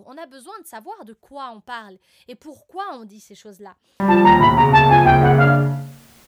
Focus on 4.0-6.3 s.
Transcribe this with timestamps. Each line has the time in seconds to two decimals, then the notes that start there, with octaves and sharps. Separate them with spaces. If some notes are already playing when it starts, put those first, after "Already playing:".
Already playing: G3
4.08 F3 A5
4.24 D#2 A#5
4.40 E1 B5
4.57 C#3 A#5
4.72 F#1 A5
4.89 F2 G#5
5.05 F#1 G5
5.21 C#3 F#5
5.38 D4 F5